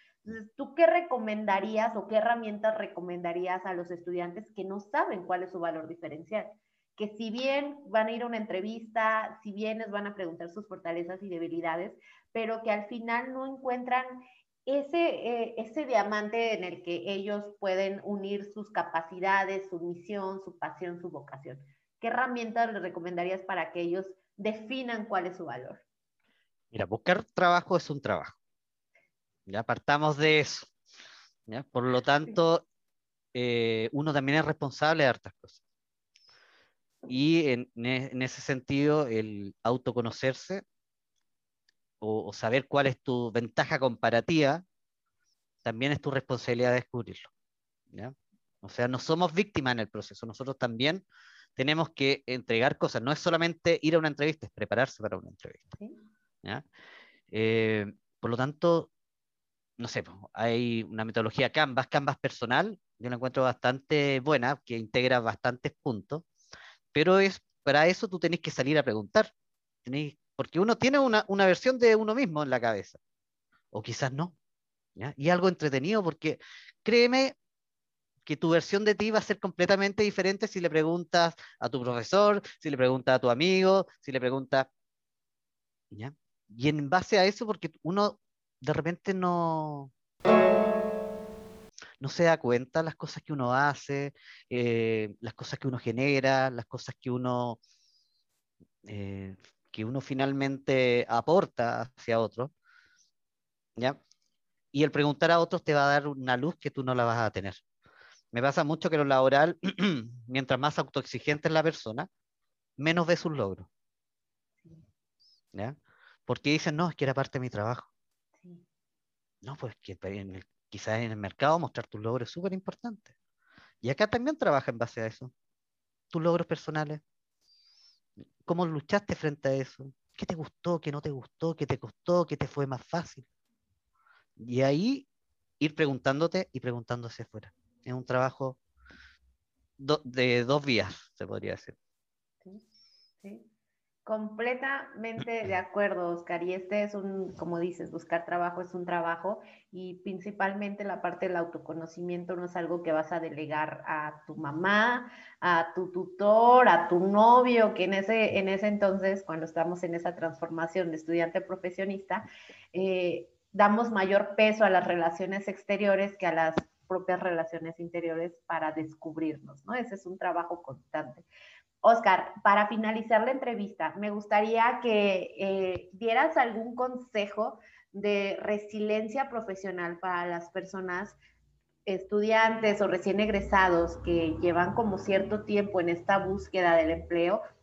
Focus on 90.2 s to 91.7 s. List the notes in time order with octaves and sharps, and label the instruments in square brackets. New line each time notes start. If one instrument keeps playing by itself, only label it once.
[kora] F#3 G#3 A3 C#5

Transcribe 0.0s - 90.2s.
Entonces, ¿tú qué recomendarías o qué herramientas recomendarías a los estudiantes que no saben cuál es su valor diferencial? Que si bien van a ir a una entrevista, si bien les van a preguntar sus fortalezas y debilidades, pero que al final no encuentran ese, eh, ese diamante en el que ellos pueden unir sus capacidades, su misión, su pasión, su vocación. ¿Qué herramientas les recomendarías para que ellos definan cuál es su valor? Mira, buscar trabajo es un trabajo. Ya partamos de eso. ¿ya? Por lo tanto, eh, uno también es responsable de hartas cosas. Y en, ese sentido, el autoconocerse o, saber cuál es tu ventaja comparativa, también es tu responsabilidad de descubrirlo. O sea, no somos víctimas en el proceso, nosotros también tenemos que entregar cosas, no es solamente ir a una entrevista, es prepararse para una entrevista. Eh, por lo tanto, no sé, hay una metodología Canvas, Canvas personal, yo la encuentro bastante buena, que integra bastantes puntos, pero es, para eso tú tenés que salir a preguntar. porque uno tiene una, versión de uno mismo en la cabeza. O quizás no. Y algo entretenido porque créeme que tu versión de ti va a ser completamente diferente si le preguntas a tu profesor, si le preguntas a tu amigo, si le preguntas... Y en base a eso, porque uno de repente no,